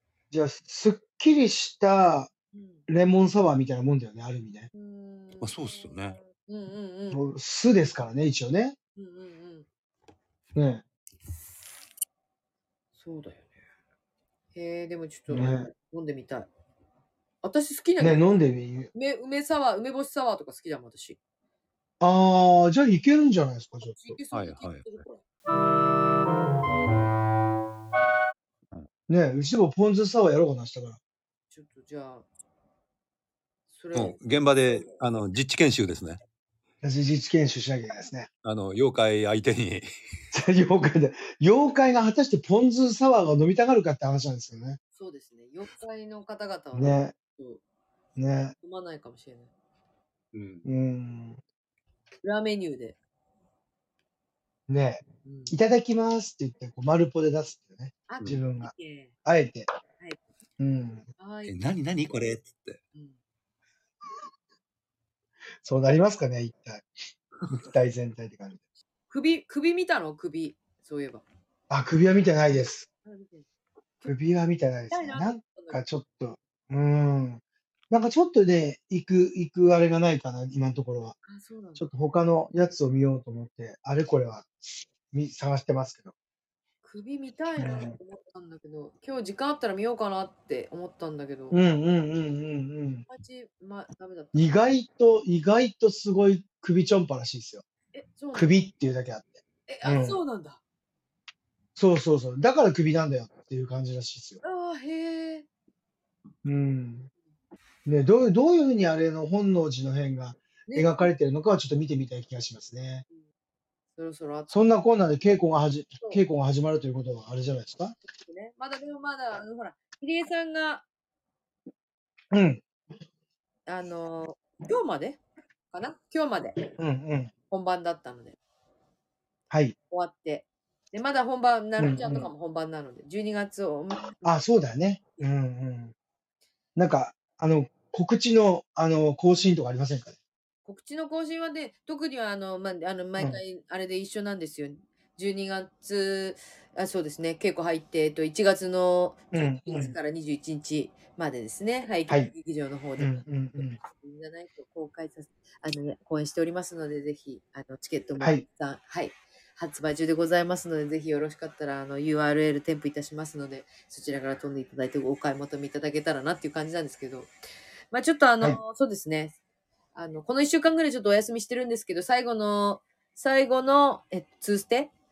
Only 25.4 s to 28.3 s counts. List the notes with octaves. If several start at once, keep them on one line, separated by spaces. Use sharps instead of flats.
C3 D#3 G3 E4 D5 E6
D3 E3 D#4 F4 A#4 C5
C#3
E2 G2 C6
A2
D#5 F#5 C#6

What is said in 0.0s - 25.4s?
じゃあ、すっきりしたうんレモンサワーみたいなもんだよね、ある意味ね。まあそうっすよね。うんうんうん。もう酢ですからね、一応ね。うんうんうん。ね。そうだよね。へえ、でもちょっとね飲んでみたい。私好きなね、の。飲んでみる。梅梅サワー、梅干しサワーとか好きだもん、私。ああ、じゃあいけるんじゃないですか、ちょっいけそうなはいはい気がするか